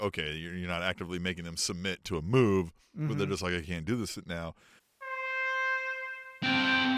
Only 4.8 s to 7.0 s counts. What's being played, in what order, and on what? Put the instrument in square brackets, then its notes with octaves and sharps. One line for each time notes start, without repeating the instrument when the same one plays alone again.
[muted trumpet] C5
[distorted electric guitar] C4 A5 [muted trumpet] G5